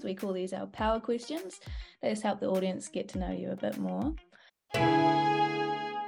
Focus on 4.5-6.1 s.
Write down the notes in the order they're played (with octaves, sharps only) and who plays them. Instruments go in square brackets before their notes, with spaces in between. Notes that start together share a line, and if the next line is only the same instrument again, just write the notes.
[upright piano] D3 A3 B3 [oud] E4 B4 [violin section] G#4 [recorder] G#5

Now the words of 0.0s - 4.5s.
We call these our power questions. They just help the audience get to know you a bit more.